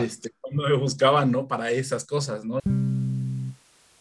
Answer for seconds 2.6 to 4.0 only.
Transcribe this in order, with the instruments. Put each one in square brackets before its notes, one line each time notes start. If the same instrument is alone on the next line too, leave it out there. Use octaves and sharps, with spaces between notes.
[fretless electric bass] C3 G3